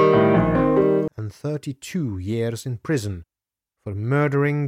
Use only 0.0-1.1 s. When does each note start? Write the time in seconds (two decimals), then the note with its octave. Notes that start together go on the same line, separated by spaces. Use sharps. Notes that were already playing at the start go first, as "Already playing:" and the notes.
Already playing: D#3 G3
0.13 A2
0.34 A#1
0.55 C4
0.76 G3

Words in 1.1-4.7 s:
and 32 years in prison for murdering